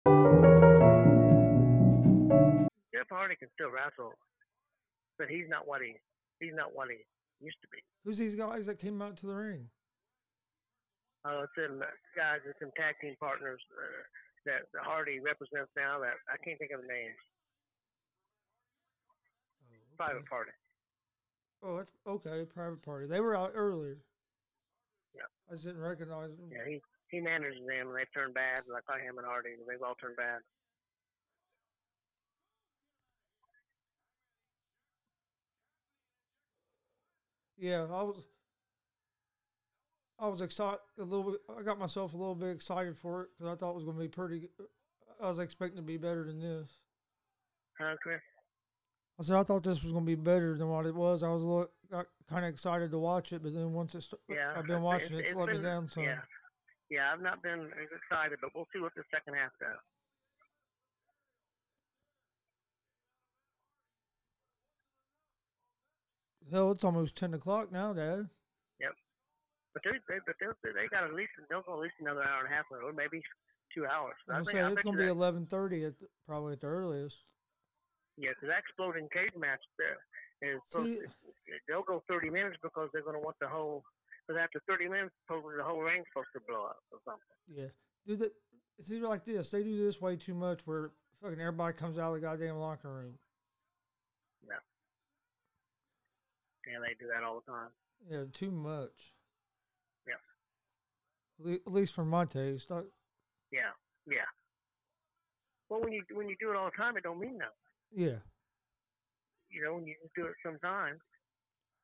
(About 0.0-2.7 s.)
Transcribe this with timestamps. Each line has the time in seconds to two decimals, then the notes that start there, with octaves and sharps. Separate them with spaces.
0.06 D3 G4 B4
0.25 A#4 C#5
0.31 E2
0.43 A#4 C#5
0.55 E2
0.62 A#4 C#5
0.81 A#2 C#5 E5
1.05 A#1
1.31 A#1
1.55 B2
1.80 B1
2.06 B1
2.30 D3 C#5 E5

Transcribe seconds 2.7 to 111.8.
Jeff Hardy can still wrestle, but he's not what he he's not what he used to be. Who's these guys that came out to the ring? Uh, it's some guys and some tag team partners uh, that that Hardy represents now. That I can't think of the names. Oh, okay. Private Party. Oh, that's okay. Private party. They were out earlier. Yeah. I just didn't recognize them. Yeah, he he manages them, and they turn bad. Like I him and Hardy, they've all turned bad. Yeah, I was. I was excited a little bit. I got myself a little bit excited for it because I thought it was going to be pretty. I was expecting to be better than this. Chris? I said I thought this was going to be better than what it was. I was a little, got kind of excited to watch it, but then once it, st- Yeah, I've been it's- watching it. It's, let been- me down some. Yeah, yeah, I've not been as excited, but we'll see what the second half does. Hell, it's almost ten o'clock now, Dad. Yep, but they, they, but they, they got at least they'll go at least another hour and a half, or maybe two hours. I I'm think- saying I it's going to be eleven thirty at the, probably at the earliest. Yeah, because that exploding cage match there is See- to, they'll go 30 minutes because they're going to want the whole. Because after 30 minutes, supposedly the whole ring's supposed to blow up or something. Yeah, do that. It's either like this. They do this way too much, where fucking everybody comes out of the goddamn locker room. Yeah. Yeah, they do that all the time. Yeah, too much. Yeah. Le- at least for my taste. I, Yeah, yeah. Well, when you when you do it all the time, it don't mean nothing. Yeah. You know, and you do it sometimes,